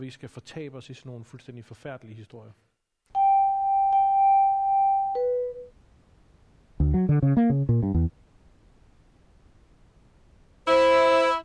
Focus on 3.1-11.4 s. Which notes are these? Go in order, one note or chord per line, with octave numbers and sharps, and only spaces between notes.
G5
G5
B4
D2
F#3
D3
C#3
A#3
C#3
A#2
G2
E2
E4 C5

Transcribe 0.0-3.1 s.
vi ikke skal fortabe os i sådan nogle fuldstændig forfærdelige historier.